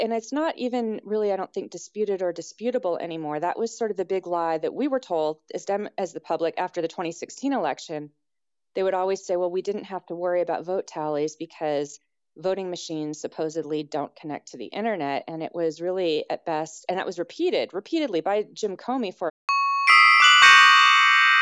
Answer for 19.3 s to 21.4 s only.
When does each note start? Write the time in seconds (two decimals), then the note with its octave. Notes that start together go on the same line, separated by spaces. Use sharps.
19.49 C#6
19.87 D#6 E6 B6 C7 D7
20.20 D6 F#6 F#7
20.42 C#6 G6 A#6 C#7 D#7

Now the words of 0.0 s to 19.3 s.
And it's not even really, I don't think, disputed or disputable anymore. That was sort of the big lie that we were told as, dem- as the public after the 2016 election. They would always say, well, we didn't have to worry about vote tallies because voting machines supposedly don't connect to the internet. And it was really, at best, and that was repeated repeatedly by Jim Comey, for